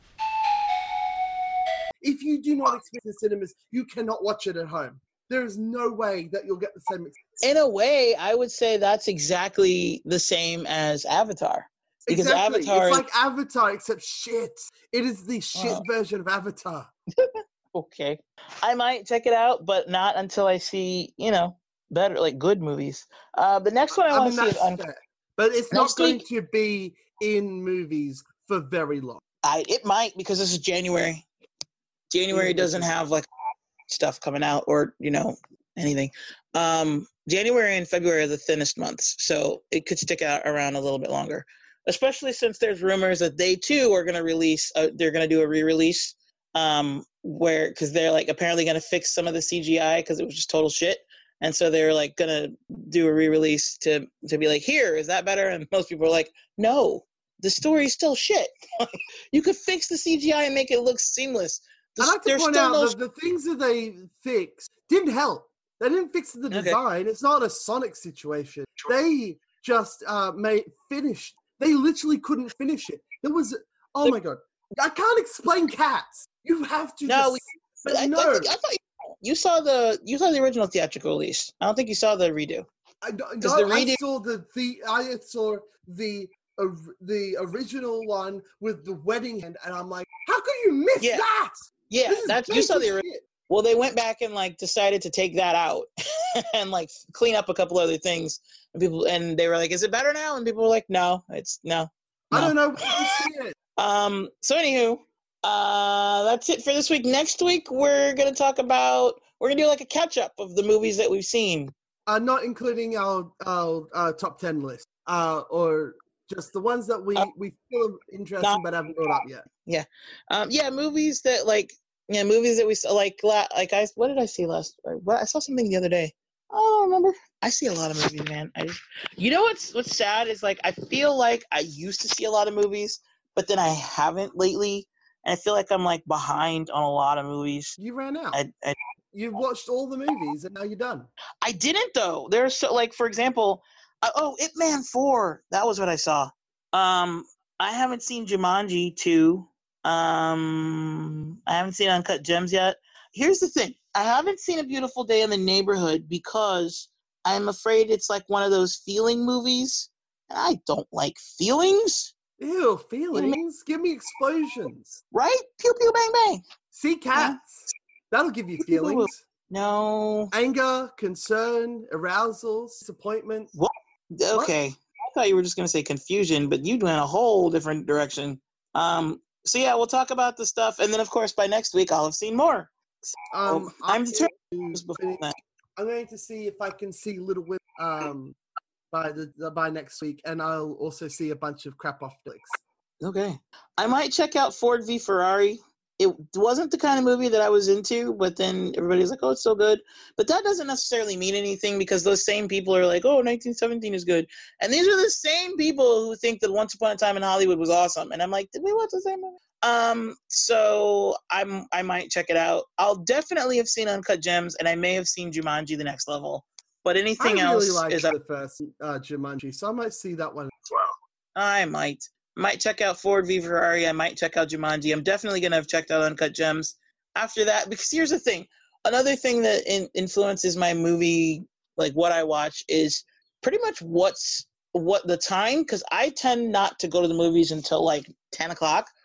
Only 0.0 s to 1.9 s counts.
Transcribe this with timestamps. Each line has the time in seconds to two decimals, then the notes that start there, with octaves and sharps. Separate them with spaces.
0.19 A5
0.43 G#5
0.68 F#5
1.66 E5